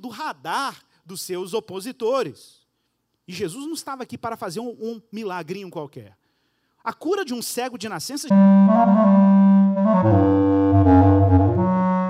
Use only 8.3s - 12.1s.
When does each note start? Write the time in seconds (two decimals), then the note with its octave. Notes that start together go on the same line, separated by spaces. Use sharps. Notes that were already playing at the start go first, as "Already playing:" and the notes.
Already playing: G3
8.68 A3
8.77 A#3
8.86 G3
8.95 A3
9.04 G3
9.76 G3
9.85 A3
9.94 F#3
10.03 A2
10.12 G2
10.73 G2
10.84 F#2
11.02 G2
11.20 G2
11.29 F#2
11.38 G2
11.47 A#2
11.57 F#3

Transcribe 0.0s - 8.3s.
do radar dos seus opositores. E Jesus não estava aqui para fazer um, um milagrinho qualquer. A cura de um cego de nascença